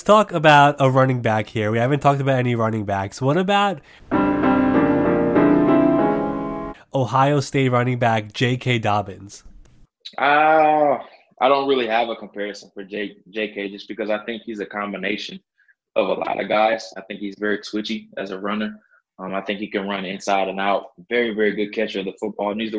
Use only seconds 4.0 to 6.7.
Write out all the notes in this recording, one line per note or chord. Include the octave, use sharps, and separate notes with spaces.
F2 D3 G3 C4
F2 D3 G3 C4
F2 C#3 F3 A#3 D4
F2 C#3 F3 A#3 D4
D3 F3 G#3 C4 E4
D3 F3 G#3 C4 E4
E3 G#3 C#4